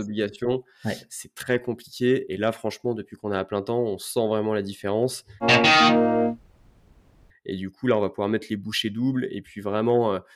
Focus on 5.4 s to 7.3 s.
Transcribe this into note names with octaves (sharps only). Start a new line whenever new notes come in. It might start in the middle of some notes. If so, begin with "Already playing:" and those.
Already playing: A#2 A#3 C#4
B2
D#3
A#2 A#3 D#4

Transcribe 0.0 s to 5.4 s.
obligations, c'est très compliqué. Et là, franchement, depuis qu'on est à plein temps, on sent vraiment la différence.